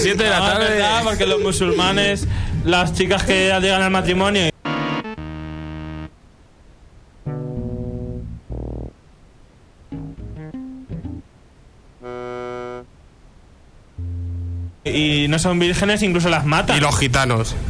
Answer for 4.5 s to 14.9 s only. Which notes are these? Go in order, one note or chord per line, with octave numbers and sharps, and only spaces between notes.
D3 D#3 A#3 B3 C#4 F4
A3
D#2
B2 D3
D1 A1 A#3
D#1 A#1
G1 D#2 D#3 C#4
A#1 G#2
D#3
C4
G#1 G2 C#3 E3
E2 A2 C4 D4
B2
F2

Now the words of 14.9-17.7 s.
y no son vírgenes, incluso las matan. Y los gitanos,